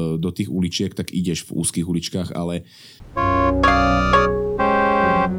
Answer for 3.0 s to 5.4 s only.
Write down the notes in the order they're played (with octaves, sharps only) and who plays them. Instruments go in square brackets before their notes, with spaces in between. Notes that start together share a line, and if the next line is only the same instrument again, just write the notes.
[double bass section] B1 F#2 [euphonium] C#4 [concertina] F4 C#5
[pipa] C#5 F5 [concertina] D5 D#6 F6
[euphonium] G#4 [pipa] C#5
[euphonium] G#3 [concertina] C#4 G4 C5
[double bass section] F2 F#3